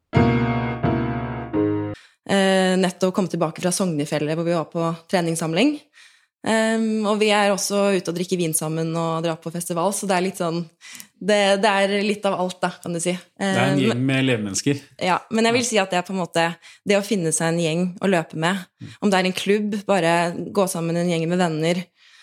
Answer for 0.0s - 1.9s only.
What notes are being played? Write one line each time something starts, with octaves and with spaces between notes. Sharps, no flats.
C#2 B2 A#3 E4
C#2 B2 A#3 E4
G#2 D#3 G#3